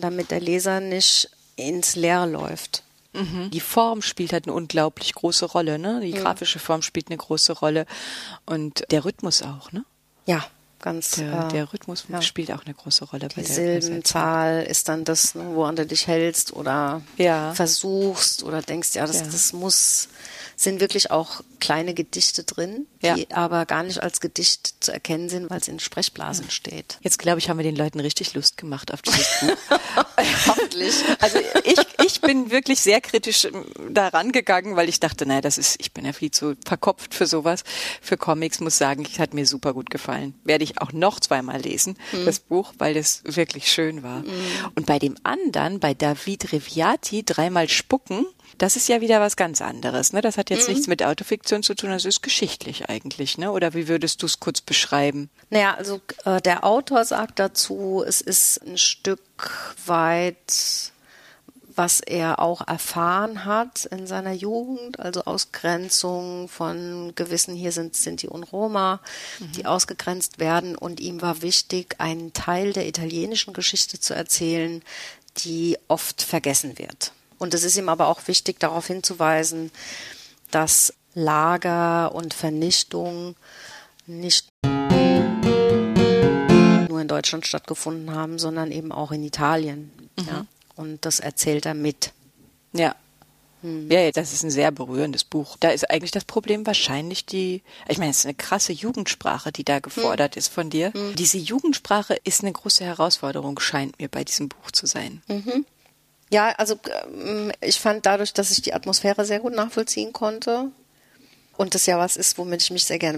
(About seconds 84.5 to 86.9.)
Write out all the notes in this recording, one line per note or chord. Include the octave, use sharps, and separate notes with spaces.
C#3
F#3 C4 F4
A2
F#3 A#3
A2
F#3 A#3
C#3
F3 A3 C#4 F4